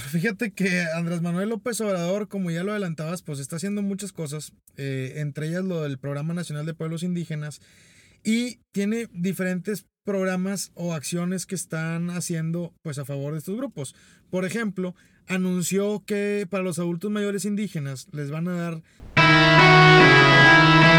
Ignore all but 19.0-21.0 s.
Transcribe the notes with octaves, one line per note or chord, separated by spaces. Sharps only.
D#3 E4
D#3 F#4
C#3 E4
E3
D#3
E3 E4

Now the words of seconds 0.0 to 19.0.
Fíjate que Andrés Manuel López Obrador, como ya lo adelantabas, pues está haciendo muchas cosas, eh, entre ellas lo del Programa Nacional de Pueblos Indígenas y tiene diferentes programas o acciones que están haciendo pues a favor de estos grupos. Por ejemplo, anunció que para los adultos mayores indígenas les van a dar